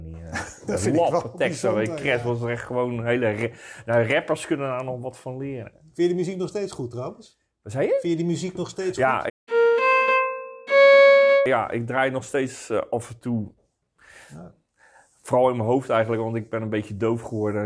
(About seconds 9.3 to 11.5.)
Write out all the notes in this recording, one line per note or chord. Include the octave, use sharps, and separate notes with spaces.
A#4
C5
C#5